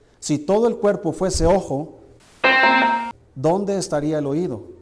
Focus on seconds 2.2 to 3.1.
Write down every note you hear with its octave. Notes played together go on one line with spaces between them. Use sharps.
C4 C5
A#3
A#3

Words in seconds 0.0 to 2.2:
Si todo el cuerpo fuese ojo,